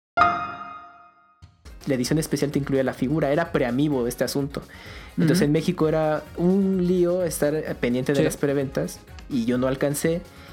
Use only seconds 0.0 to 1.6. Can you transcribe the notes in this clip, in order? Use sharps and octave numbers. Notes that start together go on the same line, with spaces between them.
F5 D#6